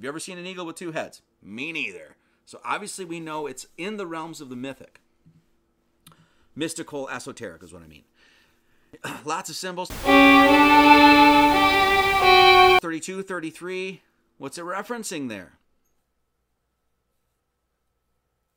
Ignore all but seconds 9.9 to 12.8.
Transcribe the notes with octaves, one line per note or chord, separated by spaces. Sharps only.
C#4 G4
D4 A4
G4
F#4 G5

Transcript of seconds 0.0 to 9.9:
you ever seen an eagle with two heads? Me neither. So obviously we know it's in the realms of the mythic. Mystical, esoteric is what I mean. Lots of symbols